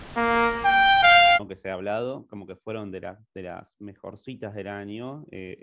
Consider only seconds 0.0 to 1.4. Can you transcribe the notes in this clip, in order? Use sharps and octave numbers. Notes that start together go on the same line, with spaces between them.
A#3
G5
F5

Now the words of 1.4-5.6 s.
que se ha hablado, como que fueron de, de las mejorcitas del año, eh,